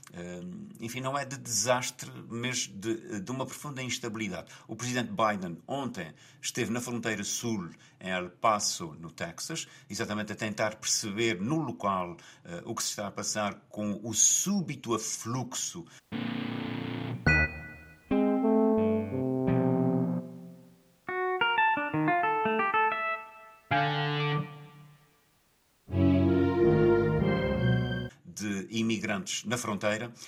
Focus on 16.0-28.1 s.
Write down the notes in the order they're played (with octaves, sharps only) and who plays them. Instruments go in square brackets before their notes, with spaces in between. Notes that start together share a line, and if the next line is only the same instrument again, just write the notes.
[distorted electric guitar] A#2 D3
[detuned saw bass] D#2 [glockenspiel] F#6 B6 D#7
[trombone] G#3 [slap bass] C4
[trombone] A3
[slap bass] G2
[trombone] C3
[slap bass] B2 F3 G3
[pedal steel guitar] F#4
A#4
A5
D4
D#3
F4
A4
A3
G4
A4
E5
[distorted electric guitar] D3 [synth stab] F5 G5 G#5
[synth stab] D6
[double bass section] F#2 C#3 [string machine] C#4 E4
[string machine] F4 A#4
[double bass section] G#1 D#3 A3
[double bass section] C#2 F3 G3 [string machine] C5 C6
[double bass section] B2 F#3 [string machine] G6